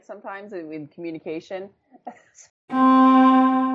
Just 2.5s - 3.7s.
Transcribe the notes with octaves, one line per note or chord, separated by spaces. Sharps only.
C4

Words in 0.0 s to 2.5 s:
Sometimes in, communication, so